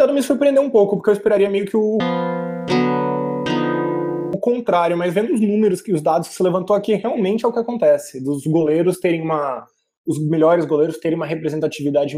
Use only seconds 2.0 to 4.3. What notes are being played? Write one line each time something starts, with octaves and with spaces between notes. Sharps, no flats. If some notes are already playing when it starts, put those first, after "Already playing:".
Already playing: F3 B3 F4
D3 F#3 B3
D3 F3 B3 D#4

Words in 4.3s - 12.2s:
o contrário, mas vendo os números que os dados que se levantou aqui, realmente é o que acontece. Dos goleiros terem uma. Os melhores goleiros terem uma representatividade